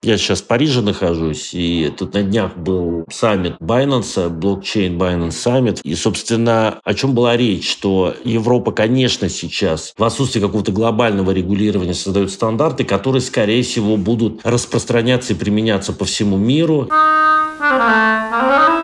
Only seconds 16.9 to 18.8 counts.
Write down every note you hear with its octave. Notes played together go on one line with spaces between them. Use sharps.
D#4
D4
C4
A#3
A3
A#3
C4
C#4
D#4
E4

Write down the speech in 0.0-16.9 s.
Я сейчас в Париже нахожусь, и тут на днях был саммит Binance, блокчейн Binance Summit. И, собственно, о чем была речь, что Европа, конечно, сейчас в отсутствии какого-то глобального регулирования создает стандарты, которые, скорее всего, будут распространяться и применяться по всему миру.